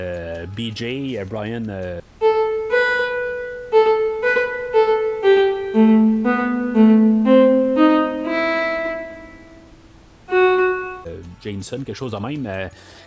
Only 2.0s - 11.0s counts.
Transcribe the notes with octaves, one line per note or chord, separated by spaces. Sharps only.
A4
B4
A4
B4
A4
G4
A3
B3
A3
C4
D#4
E4
F#4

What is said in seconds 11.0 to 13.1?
Jameson, quelque chose de même.